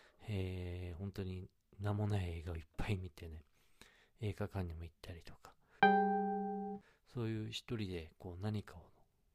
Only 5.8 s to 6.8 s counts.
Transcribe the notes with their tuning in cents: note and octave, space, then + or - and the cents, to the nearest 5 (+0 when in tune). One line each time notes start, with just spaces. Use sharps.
G3 +0 G#4 +0 G5 +0